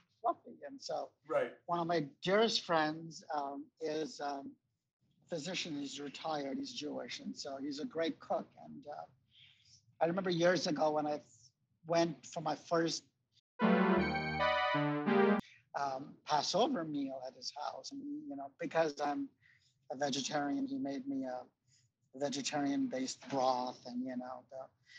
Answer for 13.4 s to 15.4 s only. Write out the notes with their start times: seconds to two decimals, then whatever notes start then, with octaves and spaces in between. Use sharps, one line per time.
13.59 F#3 G3 A3 F4 B4
13.97 D#2 G5 C#7
14.39 D5 D#5 F#5 B5
14.74 D3
15.05 G3 G#3 A#3 G4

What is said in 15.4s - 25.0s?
um, Passover meal at his house. And, you know, because I'm a vegetarian, he made me a vegetarian based broth and, you know, the,